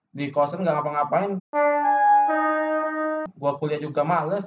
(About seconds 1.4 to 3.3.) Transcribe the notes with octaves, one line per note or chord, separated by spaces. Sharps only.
D4
G#5
D#4
D#4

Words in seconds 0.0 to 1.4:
di kosan nggak ngapa-ngapain